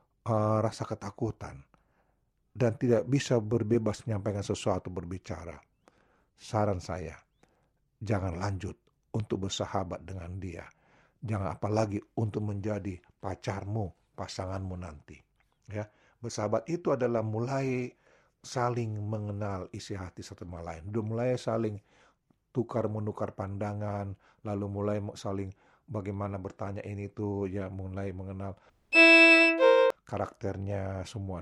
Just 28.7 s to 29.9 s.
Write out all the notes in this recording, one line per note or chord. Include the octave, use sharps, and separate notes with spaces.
E4 E7
A#4 C5